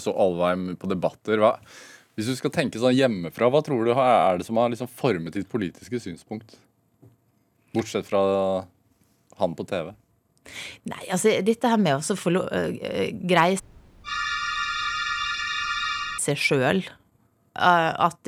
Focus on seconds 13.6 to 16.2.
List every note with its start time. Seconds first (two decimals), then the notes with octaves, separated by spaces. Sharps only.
14.03 D6 D#6 F6 A6 A#6